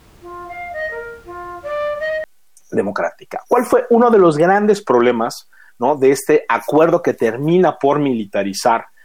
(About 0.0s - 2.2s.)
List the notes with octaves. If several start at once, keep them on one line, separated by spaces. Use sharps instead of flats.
F4
F5
D#5
A#4
F4
D5
D#5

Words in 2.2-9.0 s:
democrática. ¿Cuál fue uno de los grandes problemas ¿no? de este acuerdo que termina por militarizar